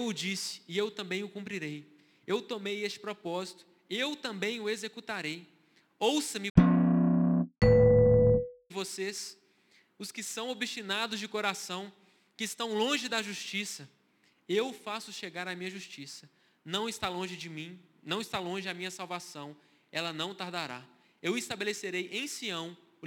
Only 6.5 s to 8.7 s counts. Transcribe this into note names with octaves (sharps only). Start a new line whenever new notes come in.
F3 B3 C#4
D#1 A2 B4